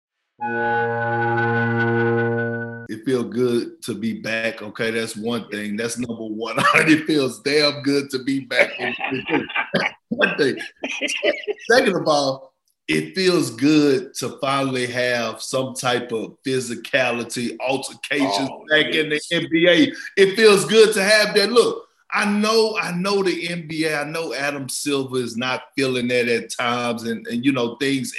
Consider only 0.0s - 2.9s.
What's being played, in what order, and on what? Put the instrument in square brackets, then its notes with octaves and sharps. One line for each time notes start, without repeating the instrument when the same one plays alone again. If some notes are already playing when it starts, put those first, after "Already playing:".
[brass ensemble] A#2 [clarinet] G#5 [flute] F#6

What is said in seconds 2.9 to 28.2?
It feels good to be back. Okay, that's one thing. That's number one. it feels damn good to be back. one thing. Second of all, it feels good to finally have some type of physicality, altercations oh, back yes. in the NBA. It feels good to have that. Look, I know, I know the NBA. I know Adam Silver is not feeling that at times, and, and you know things